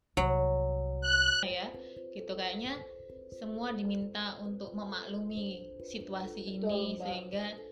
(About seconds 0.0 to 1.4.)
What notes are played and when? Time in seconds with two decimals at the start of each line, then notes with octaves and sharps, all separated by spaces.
0.17 C2 F#3
1.01 F#6